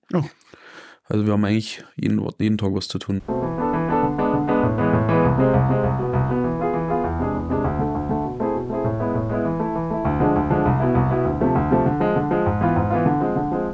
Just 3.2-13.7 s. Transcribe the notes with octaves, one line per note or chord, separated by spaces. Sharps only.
B2 A3 C4
E3
B3 D4 A4
E3
B3 D4 A4
D3
G#3 B3 D4
D3
G#3 B3 D4
A2
E3 G#3 B3
A2
E3 G#3 B3
C2
C3 G#3 C4
C2
C3 G#3 C4
C2
B2 B3
C2
B2 B3
E3
B3 F4 G#4
E3
B3 F4 G#4
E2
C3 G#3 D4 G#4
E2
C3 G#3 D4 G#4
D2
D3 A3
D2
D3 A3
B2
A3 C4 E4 G#4
B2
A3 C4 E4 G#4
A2
G#3 B3 E4
A2
G#3 B3 E4
E3
A3 E4
E3
A3 E4
D2
D3 F3 G#3 D4
D2
D3 F3 G#3 D4
C2
B2 B3 E4
C2
B2 B3 E4
D2
C3 F3 A3
D2
C3 F3 A3
D3
F3 G#3
D3
F3 G#3
G#2
E3 B3 F4
G#2
E3 B3 F4
D3
F3 G#3 C4
D3
F3 G#3 C4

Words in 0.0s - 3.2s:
Oh. Also wir haben eigentlich jeden, jeden Tag was zu tun.